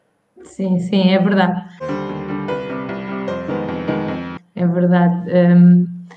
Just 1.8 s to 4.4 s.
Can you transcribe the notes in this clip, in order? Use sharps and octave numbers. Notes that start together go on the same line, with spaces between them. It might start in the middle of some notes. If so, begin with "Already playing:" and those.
Already playing: D#2 C5
D3 G3
D#2
D3 G3
C2 B4
C3 G3
C2
C3 G3
F2 C5
D#3 G#3 B3
F2
D#3 G#3 B3
F2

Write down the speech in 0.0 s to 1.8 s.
Sim, sim, é verdade,